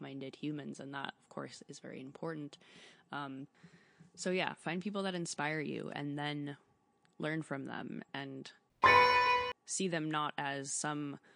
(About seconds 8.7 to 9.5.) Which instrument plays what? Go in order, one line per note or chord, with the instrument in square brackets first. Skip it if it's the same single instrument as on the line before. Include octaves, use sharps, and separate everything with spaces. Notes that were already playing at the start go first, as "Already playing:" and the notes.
[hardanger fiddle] B4 [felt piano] C6 A6 C#7